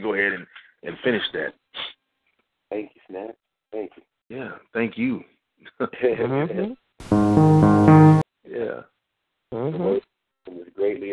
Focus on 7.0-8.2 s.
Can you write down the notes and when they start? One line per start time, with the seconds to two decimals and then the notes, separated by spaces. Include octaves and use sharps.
7.11 G#2
7.37 D#3
7.62 G#2
7.88 D#3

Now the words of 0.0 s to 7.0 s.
go ahead and and finish that. Thank you, Snap. Thank you. Yeah. Thank you. Mhm.